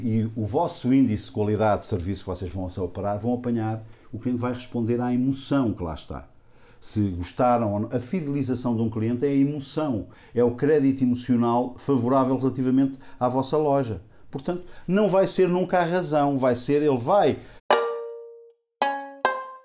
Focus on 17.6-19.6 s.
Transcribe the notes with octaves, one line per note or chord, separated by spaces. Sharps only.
A#4 D5
C#4
C5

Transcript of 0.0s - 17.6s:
e o vosso índice de qualidade de serviço que vocês vão operar vão apanhar, o cliente vai responder à emoção que lá está. Se gostaram ou não. A fidelização de um cliente é a emoção, é o crédito emocional favorável relativamente à vossa loja. Portanto, não vai ser nunca a razão, vai ser, ele vai,